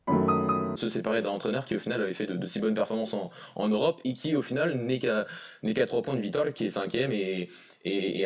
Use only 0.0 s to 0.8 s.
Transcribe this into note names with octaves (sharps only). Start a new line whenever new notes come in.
F#2 D#3 F#3 A3 B5
D#6
D#6